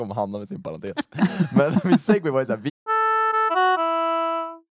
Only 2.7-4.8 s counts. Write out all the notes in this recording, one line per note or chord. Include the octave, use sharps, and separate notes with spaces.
A4
A4
E4
F#4
E4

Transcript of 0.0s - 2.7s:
kommer Hanna med sin parentes. Men min segway var ju såhär, vi